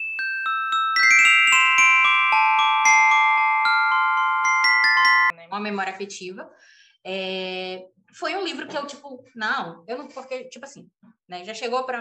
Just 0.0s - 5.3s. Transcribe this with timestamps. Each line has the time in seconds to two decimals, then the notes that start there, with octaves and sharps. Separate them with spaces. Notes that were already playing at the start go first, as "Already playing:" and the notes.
Already playing: E7
0.19 G6
0.46 E6
0.72 E6
0.96 B6
0.99 G6 C7
1.11 D7
1.19 E7
1.25 E6 F7
1.47 F7
1.52 C6 E7
1.78 C6 D7
2.05 D6
2.32 A5
2.59 D6
2.85 A5 C7
3.11 D6
3.38 A5
3.65 F6
3.92 C6
4.17 C6
4.44 C6 C7
4.64 B6
4.71 C6
4.84 A6
4.97 C6
5.05 B6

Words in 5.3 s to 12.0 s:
né? Uma memória afetiva. É, foi um livro que eu, tipo, não, eu não, porque, tipo assim, né, já chegou para